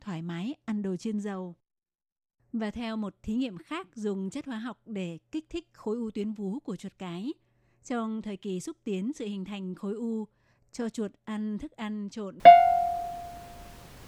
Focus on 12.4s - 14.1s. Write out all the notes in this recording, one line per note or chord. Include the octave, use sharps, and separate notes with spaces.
F5 F#5